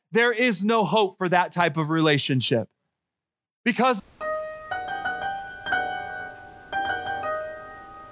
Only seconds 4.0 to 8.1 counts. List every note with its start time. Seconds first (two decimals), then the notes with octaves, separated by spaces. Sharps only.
4.21 D#5 D#6
4.71 F#5 F#6
4.88 G5 G6
5.05 F#5 F#6
5.22 G5 G6
5.66 G6
5.72 F#5 F#6
6.73 G5 G6
6.85 G6
6.89 F#5 F#6
7.06 G5 G6
7.23 D#5 D#6